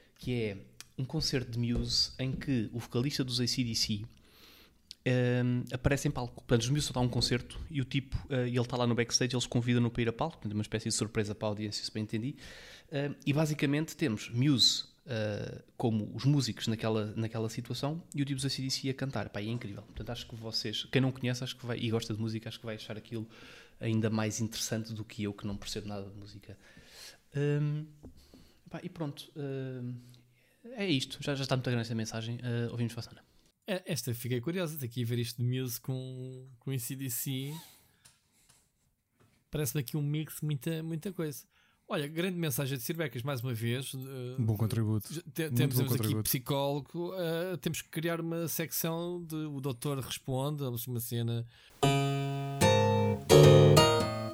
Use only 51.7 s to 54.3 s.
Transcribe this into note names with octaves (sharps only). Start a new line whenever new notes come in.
C#3
G#2 A#4 A5
D2 A4 A#4 C#5 A#5
G#2 D#5
A2 A#4 D#5 A#5
A2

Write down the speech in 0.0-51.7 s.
que é um concerto de Muse em que o vocalista dos ACDC um, aparece em palco. Portanto, os Muse estão a um concerto e o tipo, uh, ele está lá no backstage, eles convidam-no para ir a palco, portanto, é uma espécie de surpresa para a audiência, se bem entendi. E basicamente temos Muse Uh, como os músicos naquela, naquela situação e o Dibs ACDC a cantar. Pá, é incrível. Portanto, acho que vocês, quem não conhece acho que vai, e gosta de música, acho que vai achar aquilo ainda mais interessante do que eu, que não percebo nada de música. Um, pá, e pronto, uh, é isto. Já, já está muito grande esta mensagem. Uh, ouvimos para a é, Esta fiquei curiosa, de aqui ver isto de Muse com, com ACDC. Parece-me aqui um mix muita, muita coisa. Olha, grande mensagem de Sirbecas, mais uma vez. Bom contributo. temos bom contributo. aqui psicólogo. Uh, temos que criar uma secção de o doutor responde, uma cena.